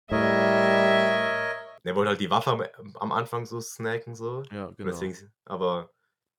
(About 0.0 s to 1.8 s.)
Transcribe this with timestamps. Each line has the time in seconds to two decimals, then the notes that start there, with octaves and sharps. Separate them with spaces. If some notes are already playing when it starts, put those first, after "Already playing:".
0.12 A2 G3 A#4 C#5 D#5 E5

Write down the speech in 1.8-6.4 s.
der wollte halt die Waffe am, am Anfang so snacken, so. Ja, genau. Deswegen, aber